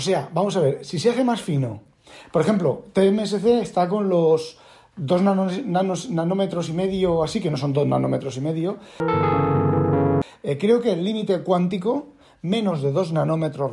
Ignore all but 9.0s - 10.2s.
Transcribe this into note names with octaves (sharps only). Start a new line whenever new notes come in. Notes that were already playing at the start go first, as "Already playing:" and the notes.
Already playing: E3 A#4
G1 A4
G#4
C#3
G1
E3
C#3